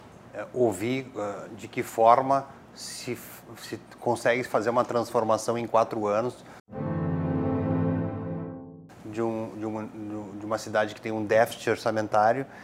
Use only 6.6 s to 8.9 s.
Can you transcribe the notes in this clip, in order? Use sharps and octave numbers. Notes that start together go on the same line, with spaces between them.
G#1 F#2 D3 E3 A3 C4